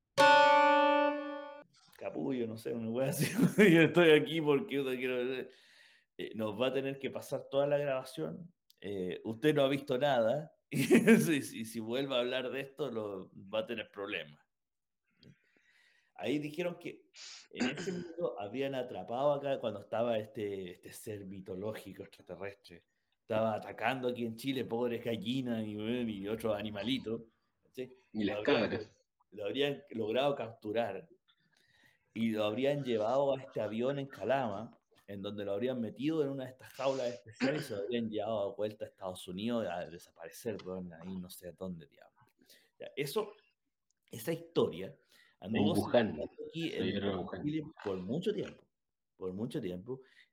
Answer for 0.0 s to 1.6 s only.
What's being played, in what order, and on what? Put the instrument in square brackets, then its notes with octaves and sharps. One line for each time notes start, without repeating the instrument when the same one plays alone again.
[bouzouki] C#4 D4